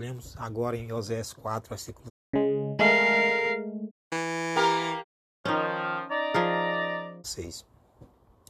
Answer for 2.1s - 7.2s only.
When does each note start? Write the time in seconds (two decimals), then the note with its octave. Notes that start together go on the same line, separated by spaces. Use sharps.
2.33 C#3 G#3
2.79 G#3 A3 A#4 F5
4.12 E3
4.56 A#3 G4 A#4
5.45 D#3 F3 C#4 D#4
6.10 D#4 D5 A#5
6.34 F3 G#4 A#4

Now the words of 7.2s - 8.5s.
6.